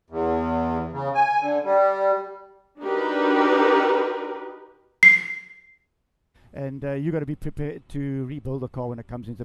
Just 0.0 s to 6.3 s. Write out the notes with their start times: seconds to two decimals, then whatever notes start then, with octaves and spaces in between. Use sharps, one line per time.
0.10 E2
0.93 C#3
1.15 G#5
1.41 D3
1.64 G3
2.82 D4 D#4 F#4 G4 A#4 B4
5.03 C7